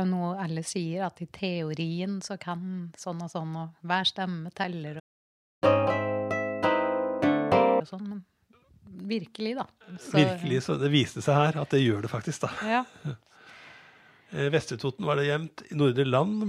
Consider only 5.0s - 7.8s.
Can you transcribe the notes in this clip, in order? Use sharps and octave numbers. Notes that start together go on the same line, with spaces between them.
G#2 C4 C#4 D#5
C4 E5
E5
C4 D#4 E4 B4
D3 A3
G3 A#3 C4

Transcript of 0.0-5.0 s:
er jo noe alle sier, at i teorien så kan sånn og sånn, og hver stemme teller